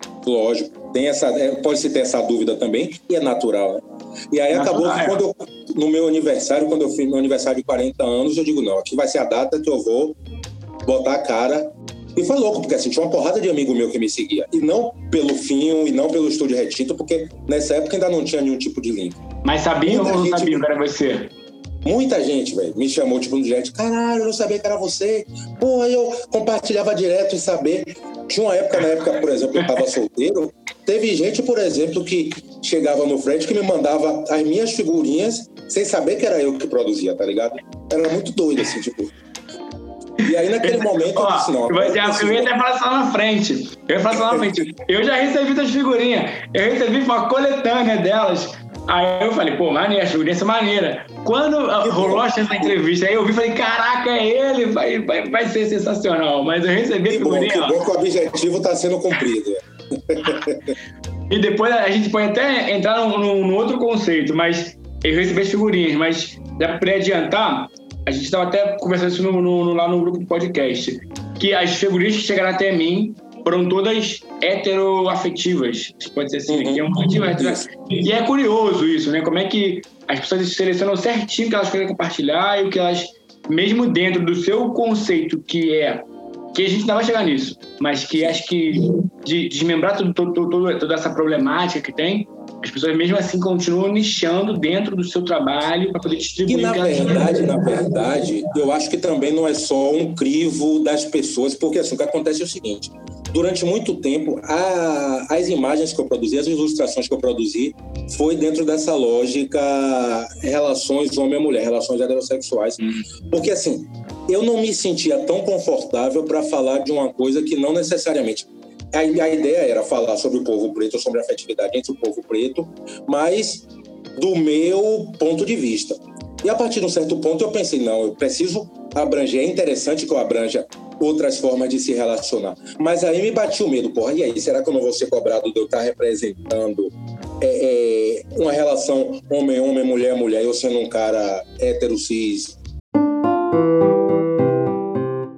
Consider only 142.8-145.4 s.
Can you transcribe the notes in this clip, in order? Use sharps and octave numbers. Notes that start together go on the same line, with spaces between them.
D4
F4
E3
G3
E3
C3
G3
C3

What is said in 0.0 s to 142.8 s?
lógico. Tem essa, é, pode se ter essa dúvida também, e é natural, né? E aí acabou que quando eu, no meu aniversário, quando eu fiz meu aniversário de 40 anos, eu digo, não, aqui vai ser a data que eu vou botar a cara. E foi louco, porque assim, tinha uma porrada de amigo meu que me seguia. E não pelo Finho, e não pelo Estúdio Retito, porque nessa época ainda não tinha nenhum tipo de link. Mas sabiam ou não sabiam que era você? Muita gente, velho, me chamou, tipo, no direct. Caralho, eu não sabia que era você. Pô, eu compartilhava direto e saber. Tinha uma época, na época, por exemplo, eu tava solteiro. Teve gente, por exemplo, que chegava no frente que me mandava as minhas figurinhas sem saber que era eu que produzia, tá ligado? Era muito doido, assim, tipo. E aí, naquele momento, Ó, eu disse, não. Eu, eu ia até falar só na frente. Eu ia falar só na frente. Eu já recebi das figurinhas. Eu recebi uma coletânea delas Aí eu falei, pô, maneira, a figurinha é maneira. Quando rolou essa entrevista, aí eu vi e falei, caraca, é ele, vai, vai, vai ser sensacional. Mas eu recebi a figurinha. Que bom, que bom que o objetivo está sendo cumprido. e depois a gente pode até entrar num, num outro conceito, mas eu recebi as figurinhas, mas já para adiantar, a gente estava até conversando isso no, no, lá no grupo do podcast, que as figurinhas que chegaram até mim foram todas heteroafetivas, pode ser assim, uhum. que é um motivo E é curioso isso, né? Como é que as pessoas selecionam certinho o que elas querem compartilhar e o que elas, mesmo dentro do seu conceito, que é que a gente não vai chegar nisso, mas que acho que de desmembrar tudo, todo, todo, toda essa problemática que tem, as pessoas mesmo assim continuam nichando dentro do seu trabalho para poder distribuir. E na verdade, na verdade, eu acho que também não é só um crivo das pessoas, porque assim, o que acontece é o seguinte: durante muito tempo, a, as imagens que eu produzi, as ilustrações que eu produzi, foi dentro dessa lógica relações homem-mulher, relações heterossexuais. Uhum. Porque, assim, eu não me sentia tão confortável para falar de uma coisa que não necessariamente. A, a ideia era falar sobre o povo preto, sobre a afetividade entre o povo preto, mas do meu ponto de vista. E a partir de um certo ponto eu pensei, não, eu preciso abranger, é interessante que eu abranja outras formas de se relacionar. Mas aí me bati o medo, porra, e aí, será que eu não vou ser cobrado de eu estar representando é, é, uma relação homem-homem, mulher-mulher, eu sendo um cara hétero, cis